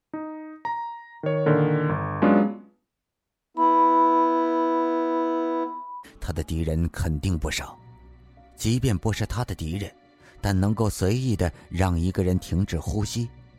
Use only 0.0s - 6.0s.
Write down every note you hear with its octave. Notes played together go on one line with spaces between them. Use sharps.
D#4
A#5
D#3 C#5
A#2 D3 D#3
G1
F#3 G#3 B3 C#4 D4 F4
B3 E4 B5